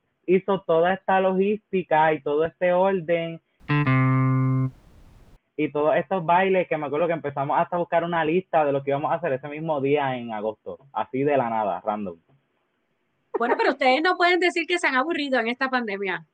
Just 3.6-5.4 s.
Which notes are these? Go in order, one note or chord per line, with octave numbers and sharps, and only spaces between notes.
D3
C3